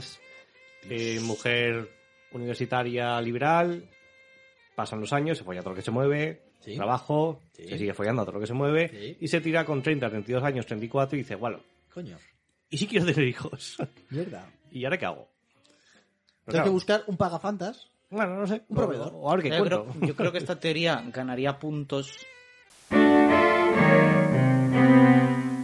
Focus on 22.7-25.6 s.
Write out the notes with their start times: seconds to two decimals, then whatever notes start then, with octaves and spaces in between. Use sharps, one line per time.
22.91 A3 D4 F#4
23.29 F4 A4 D5 E5
23.73 D#3 F#3 G#3 A#3 C#5 D5
24.32 C3
24.70 C3 B3 C4